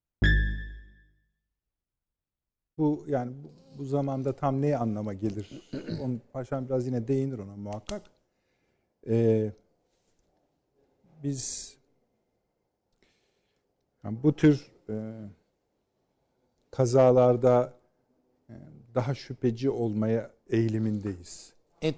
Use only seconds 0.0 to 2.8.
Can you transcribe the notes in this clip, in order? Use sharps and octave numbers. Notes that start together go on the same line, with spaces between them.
G#1 G#6 A6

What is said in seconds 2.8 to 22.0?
bu yani bu, bu zamanda tam ne anlama gelir? Onu paşam biraz yine değinir ona muhakkak. Ee, biz yani bu tür e, kazalarda e, daha şüpheci olmaya eğilimindeyiz. E